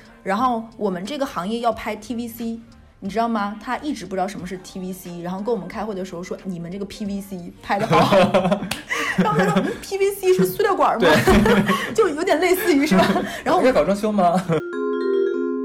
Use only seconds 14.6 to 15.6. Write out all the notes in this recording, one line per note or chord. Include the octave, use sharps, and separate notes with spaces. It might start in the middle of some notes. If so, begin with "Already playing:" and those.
Already playing: F4
C4 G#4
F4
G4 A#4
F4
G#4
C4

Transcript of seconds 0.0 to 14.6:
然后我们这个行业要拍 TVC。你知道吗？他一直不知道什么是 TVC，然后跟我们开会的时候说：“你们这个 PVC 拍的好好。” 然后他说：“PVC 是塑料管吗？” 就有点类似于是吧？然后我们要搞装修吗？